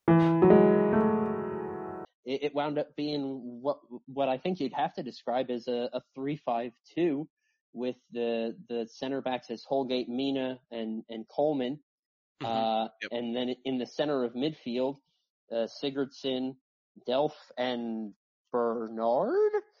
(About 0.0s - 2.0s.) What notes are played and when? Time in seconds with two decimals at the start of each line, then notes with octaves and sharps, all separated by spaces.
0.08 E3
0.42 F#3
0.50 G#3
0.93 A3